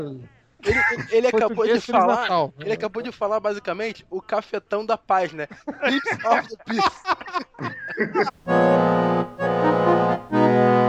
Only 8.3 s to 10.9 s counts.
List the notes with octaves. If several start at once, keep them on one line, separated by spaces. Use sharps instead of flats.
A#2 F3 G#3 B3 C#5
A#2 F3 G#3 B3 C#5
D#4
F4
F4
B2 G#3 B3 D#4